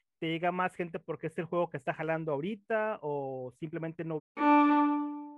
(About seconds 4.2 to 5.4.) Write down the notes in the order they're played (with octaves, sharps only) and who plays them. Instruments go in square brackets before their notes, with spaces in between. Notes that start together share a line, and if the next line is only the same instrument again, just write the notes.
[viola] D4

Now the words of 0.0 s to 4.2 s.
¿te llega más gente porque es el juego que está jalando ahorita o simplemente no